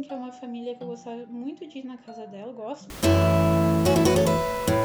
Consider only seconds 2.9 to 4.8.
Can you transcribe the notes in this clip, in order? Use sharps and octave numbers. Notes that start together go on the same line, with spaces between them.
F#2 E3 A3 E4
C#4 F#4
E4 A4
F#4 B4
A4 C#5
B4 E5
A2